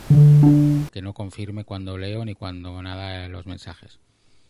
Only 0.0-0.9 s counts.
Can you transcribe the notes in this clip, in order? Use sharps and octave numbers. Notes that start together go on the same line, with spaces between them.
D3
D4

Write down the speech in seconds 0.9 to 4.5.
que no confirme cuando leo ni cuando nada los mensajes.